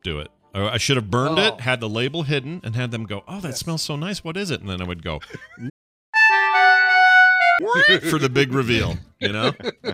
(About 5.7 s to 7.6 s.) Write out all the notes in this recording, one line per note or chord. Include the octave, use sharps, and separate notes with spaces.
A5
G4
F#5
F#5
F5